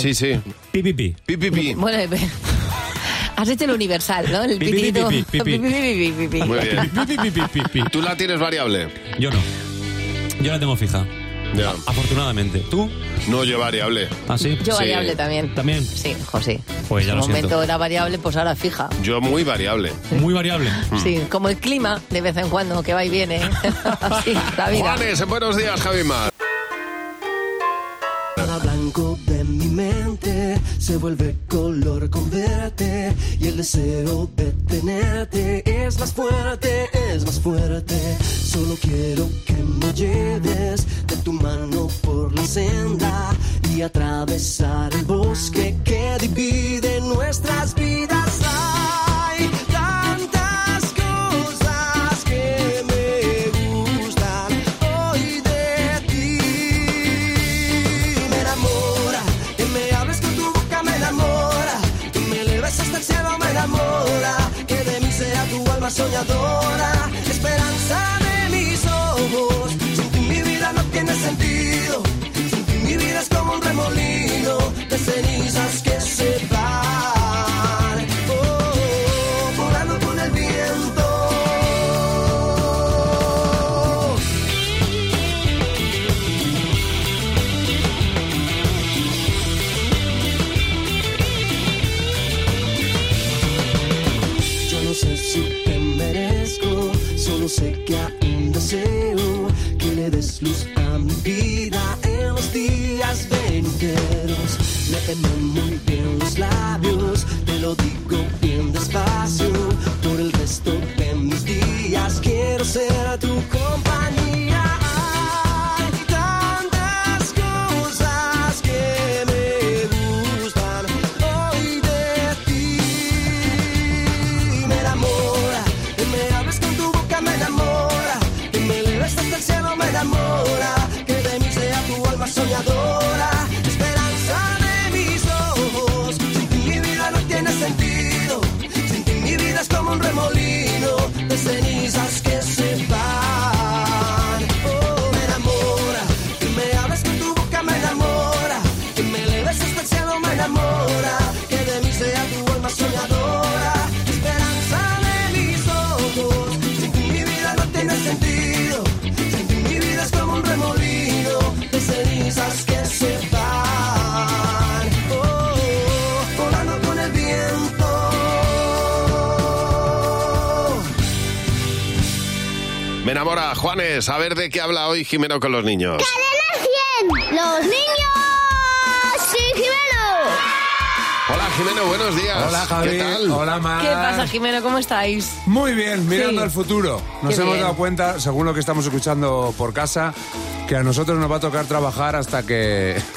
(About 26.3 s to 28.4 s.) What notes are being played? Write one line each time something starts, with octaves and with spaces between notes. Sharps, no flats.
A4 B4 C#5 D#5
D#4 F4
G4 G#4 A#4
F4 C5 C#5
C#5 E5 A#5 B5